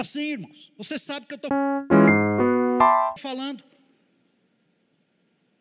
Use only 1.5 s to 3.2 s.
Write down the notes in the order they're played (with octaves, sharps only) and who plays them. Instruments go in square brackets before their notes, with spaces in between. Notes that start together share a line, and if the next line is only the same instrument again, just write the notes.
[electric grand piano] C#4
E3 G#3 C#4 F4
G#2 C7
B3 F#4
E5 G5 A5 B5 C6 D6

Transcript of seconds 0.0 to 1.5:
assim, irmãos. Você sabe o que eu estou